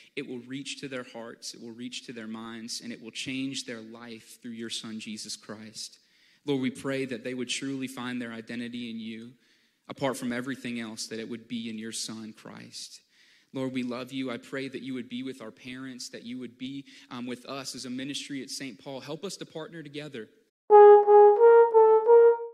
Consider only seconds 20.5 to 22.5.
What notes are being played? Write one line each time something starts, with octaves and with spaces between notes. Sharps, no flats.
G#4
G#4
A#4
A4
A#4